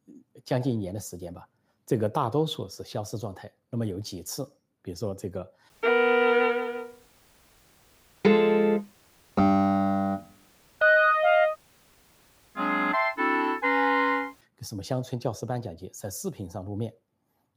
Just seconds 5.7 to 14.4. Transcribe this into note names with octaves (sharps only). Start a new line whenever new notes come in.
B3 A#4
F3 G#3 A4
G2
D#5 F#6
F5
F#3 G#3 C4 D4 F4 G#4
E5 G5 A5 C6
C4 D4 E4 F#4 A4
C#4 B4 G#5 A#5 C6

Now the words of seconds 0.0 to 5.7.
将近一年的时间吧，这个大多数是消失状态。那么有几次，比如说这个